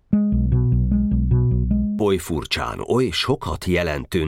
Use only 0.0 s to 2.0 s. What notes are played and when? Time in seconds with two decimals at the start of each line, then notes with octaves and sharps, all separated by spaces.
0.13 G#3
0.32 B1
0.52 B2
0.72 B1
0.91 G#3
1.11 B1
1.31 B2
1.51 B1
1.71 G#3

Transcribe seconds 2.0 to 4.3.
oly furcsán, oly sokat jelentőn